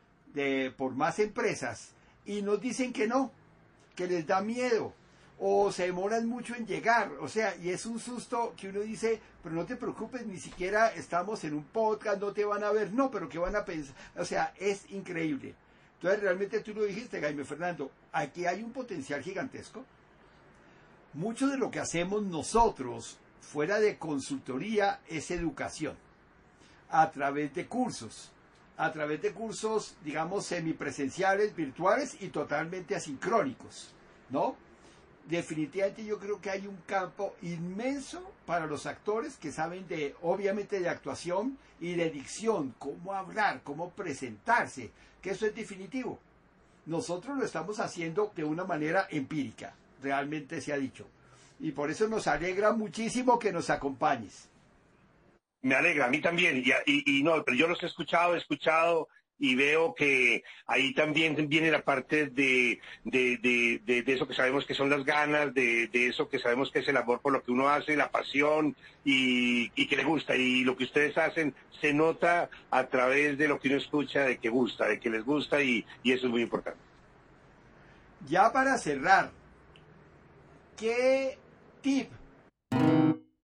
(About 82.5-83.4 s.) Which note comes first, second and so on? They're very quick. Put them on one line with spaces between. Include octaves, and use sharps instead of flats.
C3 B3 D#3 D#4 E3